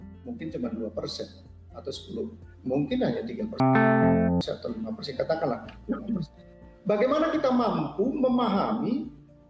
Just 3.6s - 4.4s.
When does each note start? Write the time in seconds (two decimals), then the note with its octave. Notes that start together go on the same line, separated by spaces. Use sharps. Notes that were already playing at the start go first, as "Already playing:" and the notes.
Already playing: C3
3.75 A3
4.02 F2